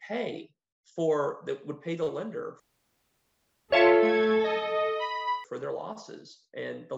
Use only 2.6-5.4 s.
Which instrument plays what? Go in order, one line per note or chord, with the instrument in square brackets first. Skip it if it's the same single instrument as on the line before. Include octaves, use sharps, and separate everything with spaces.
[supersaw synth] F4 [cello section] A4 [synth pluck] C#5 E5 A5
[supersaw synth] A3 G#6
D#5
B5